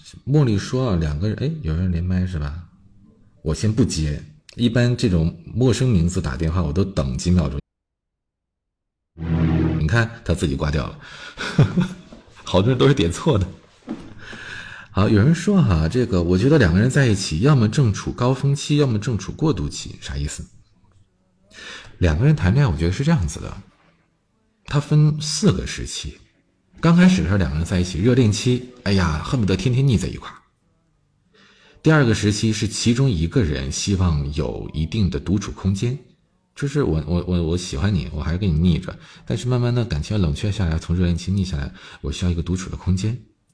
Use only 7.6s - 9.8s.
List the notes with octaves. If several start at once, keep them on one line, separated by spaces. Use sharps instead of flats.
E2 B2 D#3 E3